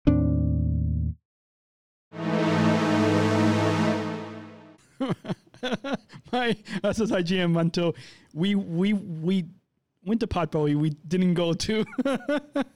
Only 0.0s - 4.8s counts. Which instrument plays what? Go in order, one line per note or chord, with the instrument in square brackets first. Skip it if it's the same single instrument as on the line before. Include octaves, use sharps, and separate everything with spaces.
[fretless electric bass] D#2 A2 C4 D4
[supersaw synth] G#2 E3 A3 D#4